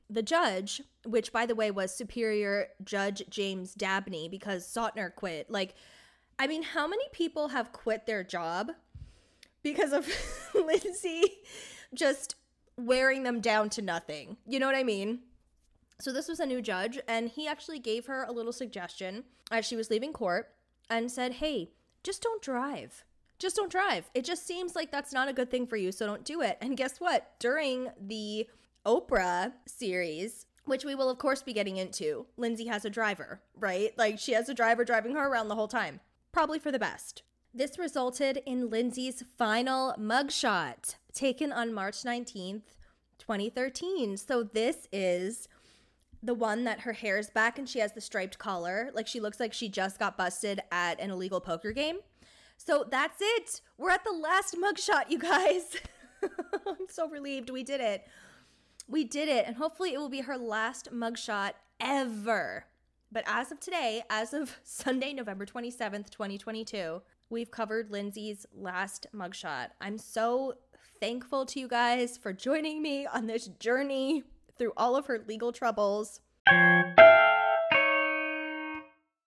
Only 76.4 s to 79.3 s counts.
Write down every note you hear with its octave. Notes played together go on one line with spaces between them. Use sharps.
F3 C#5 G5
A4 E5 F5 G5
D#4 C#5